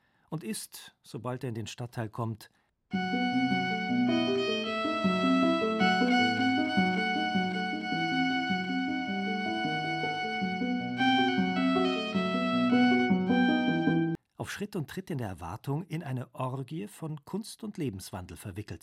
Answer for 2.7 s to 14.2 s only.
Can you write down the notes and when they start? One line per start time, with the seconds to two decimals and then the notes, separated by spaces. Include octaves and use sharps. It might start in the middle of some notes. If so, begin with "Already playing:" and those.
2.93 F#3 F#5
3.13 B3
3.32 C3
3.51 F#3
3.70 A3
3.89 B2
4.08 E4 D#5
4.27 G4
4.37 D#5
4.47 A3
4.66 A3 E5
4.84 D#4
5.04 F#3
5.23 C4
5.42 E4
5.61 A3
5.80 F#3 F#5
6.01 B3
6.10 F#5
6.19 A2
6.38 C4 F#5
6.57 D#4
6.67 F#5
6.77 F#3
6.96 A3 F#5
7.16 D#4
7.35 F#3
7.53 A3 F#5
7.73 D#4
7.83 F#5
7.92 E3
8.11 C4
8.30 E4
8.50 F#3
8.68 C4 F#5
8.88 D#4
9.07 G3
9.26 A3
9.46 E4
9.64 D#3
9.84 E4
10.03 A4
10.23 A3
10.41 F#3
10.61 B3
10.80 B2
10.99 C4 G5
11.18 F#4
11.28 F#5
11.38 F#3
11.57 C4 E5
11.75 F#4
11.85 D#5
11.95 A3
12.14 F#3 E5
12.34 B3
12.52 B2
12.71 B3 F#5
12.91 F#4
13.10 F#3
13.29 B3 G5
13.48 D#4
13.68 E3
13.87 E3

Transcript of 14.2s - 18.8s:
auf Schritt und Tritt in der Erwartung, in eine Orgie von Kunst und Lebenswandel verwickelt